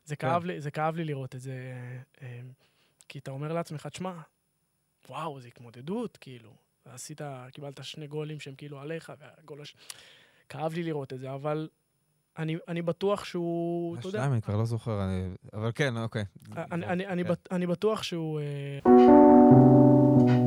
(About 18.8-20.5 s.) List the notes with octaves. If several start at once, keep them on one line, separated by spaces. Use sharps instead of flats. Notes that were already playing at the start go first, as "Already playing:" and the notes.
B3 F#4
D4
B3
C3
D4
B3
B2